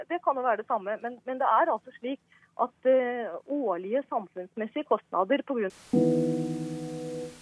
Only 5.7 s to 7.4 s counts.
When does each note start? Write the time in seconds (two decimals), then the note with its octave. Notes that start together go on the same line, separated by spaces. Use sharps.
5.93 D#3 E3 B3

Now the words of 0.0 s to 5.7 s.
det kan jo være det samme. Men, men, det er altså slik at årlige samfunnsmessige kostnader pga.